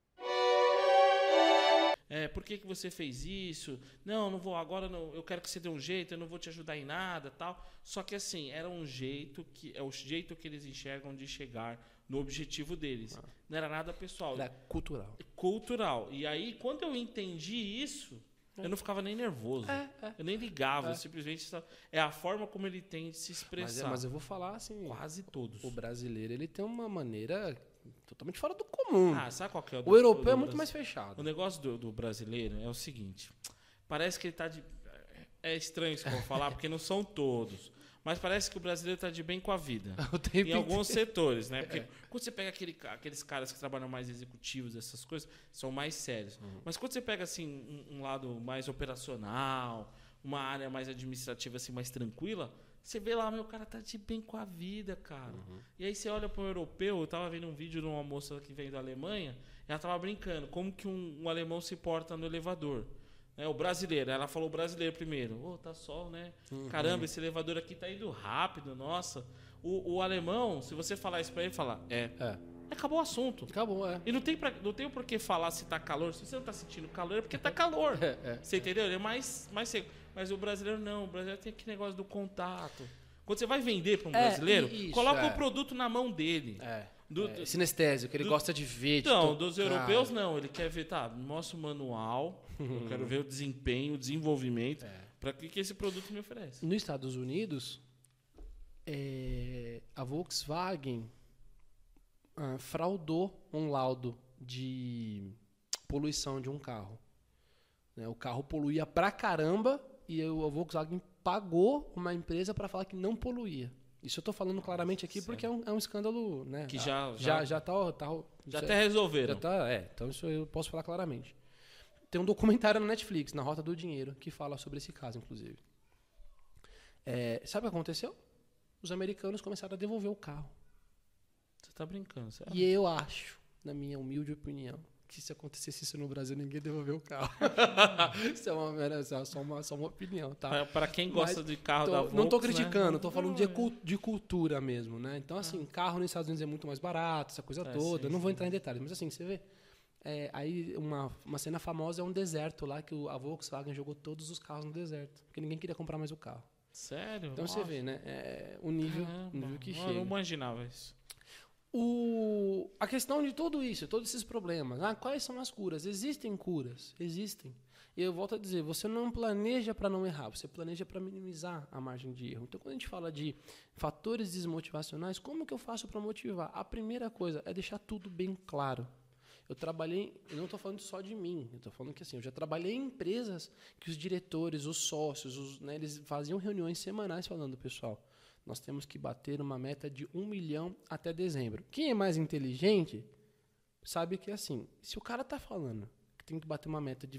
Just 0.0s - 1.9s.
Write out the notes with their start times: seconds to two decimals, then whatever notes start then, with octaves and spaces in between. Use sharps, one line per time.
0.22 F#4 B4 D5
0.76 G4 C#5 G5
1.30 E4 G4 D5 F#5 A5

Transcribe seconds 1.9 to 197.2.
É, por que, que você fez isso? Não, não vou, agora não, eu quero que você dê um jeito, eu não vou te ajudar em nada tal. Só que assim, era um jeito que. É o jeito que eles enxergam de chegar no objetivo deles. Ah. Não era nada pessoal. Era cultural. Cultural. E aí, quando eu entendi isso eu não ficava nem nervoso. É, é. Eu nem ligava, é. simplesmente é a forma como ele tem de se expressar. Mas, é, mas, eu vou falar assim, quase todos. O brasileiro, ele tem uma maneira totalmente fora do comum. Ah, sabe qual que é o do, O europeu é muito mais fechado. O negócio do, do, brasileiro é o seguinte, parece que ele está de é estranho isso que eu vou falar, porque não são todos. Mas parece que o brasileiro está de bem com a vida. em alguns setores, né? Porque é. quando você pega aquele, aqueles caras que trabalham mais executivos, essas coisas, são mais sérios. Uhum. Mas quando você pega assim um, um, lado mais operacional, uma área mais administrativa assim mais tranquila, você vê lá, meu cara tá de bem com a vida, cara. Uhum. E aí você olha para o europeu, eu tava vendo um vídeo de uma moça que vem da Alemanha, ela tava brincando, como que um, um alemão se porta no elevador. É, o brasileiro, ela falou brasileiro primeiro. Ô, oh, tá sol, né? Uhum. Caramba, esse elevador aqui tá indo rápido, nossa. O, o alemão, se você falar isso pra ele, falar, é. é. Acabou o assunto. Acabou, é. E não tem, pra, não tem por que falar se tá calor. Se você não tá sentindo calor, é porque tá calor. É, é, você entendeu? Ele é mais, mais seco. Mas o brasileiro não. O brasileiro tem aquele negócio do contato. Quando você vai vender para um é, brasileiro, isso, coloca é. o produto na mão dele. É. Do, é, sinestésico, que ele do, gosta de ver. De não, dos europeus não. Ele quer ver, tá, mostra o manual, eu quero ver o desempenho, o desenvolvimento, é. para que, que esse produto me oferece. Nos Estados Unidos, é, a Volkswagen ah, fraudou um laudo de poluição de um carro. Né, o carro poluía pra caramba e a Volkswagen pagou uma empresa para falar que não poluía. Isso eu estou falando claramente aqui porque é um, é um, escândalo, né? Que já já já tá, tá já até resolveram. Já tá, é. Então isso eu posso falar claramente. Tem um documentário na Netflix, na Rota do Dinheiro, que fala sobre esse caso, inclusive. É, sabe o que aconteceu? Os americanos começaram a devolver o carro. Você está brincando, certo? E eu acho, na minha humilde opinião, que se acontecesse isso no Brasil, ninguém devolveu o carro. isso é, uma, é só, uma, só uma opinião, tá? Para quem gosta Mas de carro tô, da Volks, Não estou criticando, estou né? falando de, de cultura mesmo, né? Então, assim, ah. carro nos Estados Unidos é muito mais barato, essa coisa é, toda. Sim, não vou entrar em detalhes, mas assim, você vê... É, aí uma, uma cena famosa é um deserto lá que a Volkswagen jogou todos os carros no deserto, porque ninguém queria comprar mais o carro. Sério? Então Nossa. você vê, né? É, o nível, o nível que chega. Eu não imaginava isso. O, a questão de tudo isso, todos esses problemas. Ah, quais são as curas? Existem curas, existem. E eu volto a dizer, você não planeja para não errar, você planeja para minimizar a margem de erro. Então, quando a gente fala de fatores desmotivacionais, como que eu faço para motivar? A primeira coisa é deixar tudo bem claro. Eu trabalhei, eu não estou falando só de mim, eu estou falando que assim, eu já trabalhei em empresas que os diretores, os sócios, os, né, eles faziam reuniões semanais falando, pessoal, nós temos que bater uma meta de um milhão até dezembro. Quem é mais inteligente sabe que assim, se o cara está falando que tem que bater uma meta de